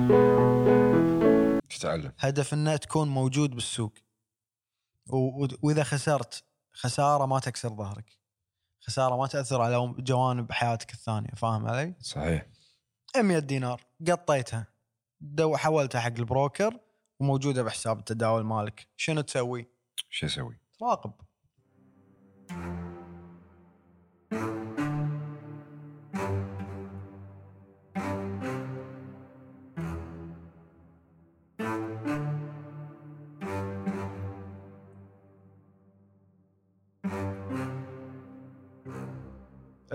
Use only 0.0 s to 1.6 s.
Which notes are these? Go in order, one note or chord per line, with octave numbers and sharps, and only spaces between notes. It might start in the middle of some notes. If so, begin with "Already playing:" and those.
Already playing: B2
G#3 B3
B2
G#3 B3
E3
A3 C#4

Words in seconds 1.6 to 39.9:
تتعلم. هدف إنه تكون موجود بالسوق. وإذا خسرت خسارة ما تكسر ظهرك. خسارة ما تأثر على جوانب حياتك الثانية فاهم علي؟ صحيح 100 دينار قطيتها دو حولتها حق البروكر وموجودة بحساب التداول مالك شنو تسوي؟ شو أسوي؟ تراقب